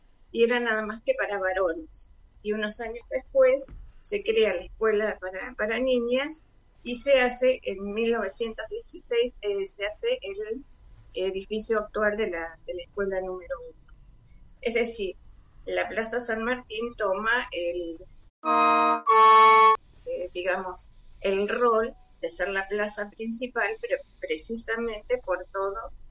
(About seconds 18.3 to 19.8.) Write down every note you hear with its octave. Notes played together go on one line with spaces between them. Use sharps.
A#3 D#4 C6 D#6
A4 C#6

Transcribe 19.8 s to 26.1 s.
eh, digamos, el rol de ser la plaza principal, pero precisamente por todo